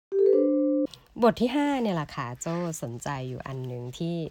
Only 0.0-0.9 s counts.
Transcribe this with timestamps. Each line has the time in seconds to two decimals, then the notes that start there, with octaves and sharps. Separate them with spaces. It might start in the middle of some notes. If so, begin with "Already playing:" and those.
0.12 G4
0.19 A4
0.26 B4
0.33 D4 C5